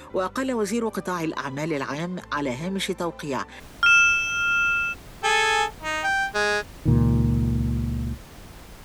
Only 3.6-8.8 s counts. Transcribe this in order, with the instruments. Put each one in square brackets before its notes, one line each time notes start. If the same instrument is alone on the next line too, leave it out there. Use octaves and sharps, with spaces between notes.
[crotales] F6 E7
[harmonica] G#4 A4 G#5
D#4
G5
G#3
[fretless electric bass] C#2 A#2 D#3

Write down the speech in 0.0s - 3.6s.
وقال وزير قطاع الأعمال العام على هامش توقيع